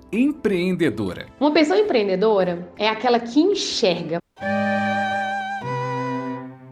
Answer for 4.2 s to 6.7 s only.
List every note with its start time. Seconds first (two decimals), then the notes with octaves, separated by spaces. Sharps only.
4.40 G#2 D5 D#5 G5
5.64 C3 B4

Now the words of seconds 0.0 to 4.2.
empreendedora? Uma pessoa empreendedora é aquela que enxerga,